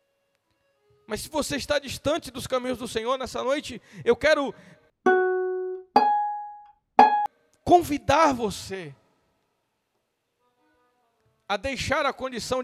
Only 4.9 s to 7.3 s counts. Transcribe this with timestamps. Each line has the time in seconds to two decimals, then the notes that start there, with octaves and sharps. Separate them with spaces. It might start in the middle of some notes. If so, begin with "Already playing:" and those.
5.06 F#4
5.96 G#5
6.99 G#5